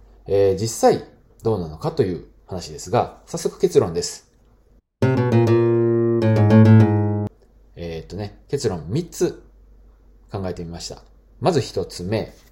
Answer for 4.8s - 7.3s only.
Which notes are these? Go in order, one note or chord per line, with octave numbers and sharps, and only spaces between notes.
C3
B2
A#2
A#2
A2
G#2
A2
A2
G#2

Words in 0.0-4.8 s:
えー実際どうなのかという話ですが、早速結論です。